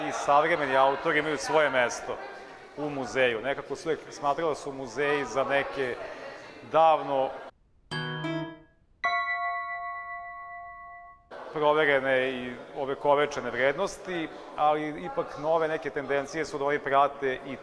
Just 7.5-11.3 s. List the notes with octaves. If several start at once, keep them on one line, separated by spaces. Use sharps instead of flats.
B2 D#3 G#6 G7
E4
F5 C#6 B6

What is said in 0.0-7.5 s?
i savremeni autori imaju svoje mesto u muzeju. Nekako su uvek smatrala su muzeji za neke davno